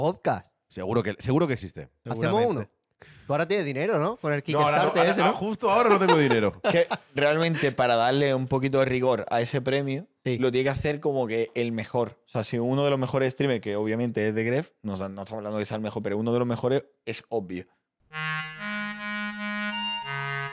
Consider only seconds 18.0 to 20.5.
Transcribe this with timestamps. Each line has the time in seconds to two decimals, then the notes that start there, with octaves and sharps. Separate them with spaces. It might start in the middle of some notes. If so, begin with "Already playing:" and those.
18.12 D#3
18.58 G#3
18.97 G#3
19.37 G#3
19.71 A#5
20.04 C#3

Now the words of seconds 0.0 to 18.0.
podcast. seguro que, seguro que existe. Hacemos uno. Tú ahora tienes dinero, ¿no? Con el No, ahora no, Kickstarter ahora- ese, ah, ¿no? justo ahora no tengo dinero. que realmente para darle un poquito de rigor a ese premio, Sí. lo tiene que hacer como que el mejor. O sea, si uno de los mejores streamers, que obviamente es de Gref, no, no estamos hablando de ser el mejor, pero uno de los mejores es obvio.